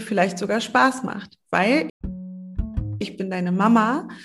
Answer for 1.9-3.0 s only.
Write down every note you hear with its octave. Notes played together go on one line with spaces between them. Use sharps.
F#3
A3
G#2